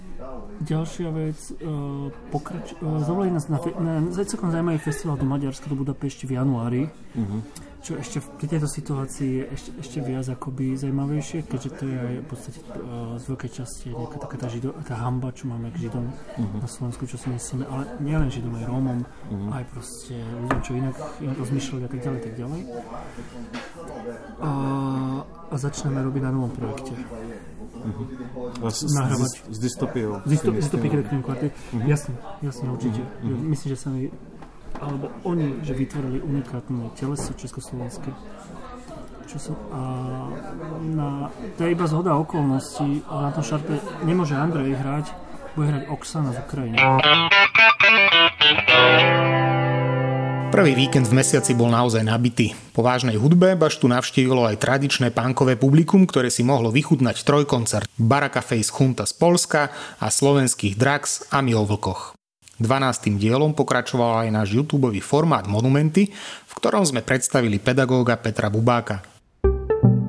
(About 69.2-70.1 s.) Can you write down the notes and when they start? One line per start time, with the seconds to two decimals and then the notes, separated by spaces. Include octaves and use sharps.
69.44 C2 G4
69.70 A4
69.83 B2 G3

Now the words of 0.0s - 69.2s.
ďalšia vec, uh, pokrač, uh, zavolali nás na, fe- na, na celkom zaujímavý festival do Maďarska, do Budapešti v januári. Uh-huh čo ešte v tejto situácii je ešte, ešte viac akoby zaujímavejšie, keďže to je v podstate uh, z veľkej časti nejaká taká tá, žido, tá hamba, čo máme k Židom uh-huh. na Slovensku, čo si myslíme, ale nielen Židom, aj Rómom, uh-huh. aj proste ľuďom, čo inak, inak rozmýšľali a tak ďalej, tak ďalej. A, a začneme robiť na novom projekte. Uh-huh. S, nahrávať. S, s dystopiou. S dystopiou kvarty. Uh-huh. Jasne, jasne, určite. Uh-huh. Myslím, že sa mi alebo oni, že vytvorili unikátne teleso československé. Čo som, a na, to je iba zhoda okolností, ale na tom šarpe nemôže Andrej hrať, bude hrať Oksana z Ukrajiny. Prvý víkend v mesiaci bol naozaj nabitý. Po vážnej hudbe baštu navštívilo aj tradičné pánkové publikum, ktoré si mohlo vychutnať trojkoncert Baraka Face Chunta z Polska a slovenských Drax a Mil Vlkoch. 12. dielom pokračoval aj náš YouTube formát Monumenty, v ktorom sme predstavili pedagóga Petra Bubáka.